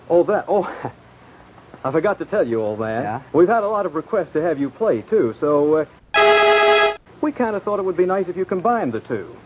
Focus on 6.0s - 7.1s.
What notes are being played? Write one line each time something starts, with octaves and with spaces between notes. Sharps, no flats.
G#4 E5 G#5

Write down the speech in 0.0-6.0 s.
Oh, that. Oh, I forgot to tell you, old man. Yeah? We've had a lot of requests to have you play, too, so uh,